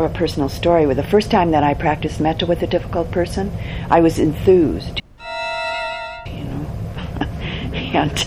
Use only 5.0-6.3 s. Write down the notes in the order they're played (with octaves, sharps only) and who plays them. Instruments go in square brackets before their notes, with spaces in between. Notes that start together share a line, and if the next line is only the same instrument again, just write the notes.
[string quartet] E5 F5 A#5 E6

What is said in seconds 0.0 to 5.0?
or a personal story. With the first time that I practiced metta with a difficult person, I was enthused,